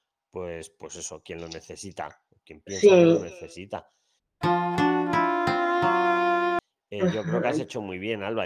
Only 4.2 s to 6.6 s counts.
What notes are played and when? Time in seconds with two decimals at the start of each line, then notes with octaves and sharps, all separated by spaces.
4.43 F3 F4
4.78 D4 F#4
5.13 E4 F4
5.47 C4
5.82 F#3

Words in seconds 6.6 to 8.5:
Eh, yo creo que has hecho muy bien, Alba.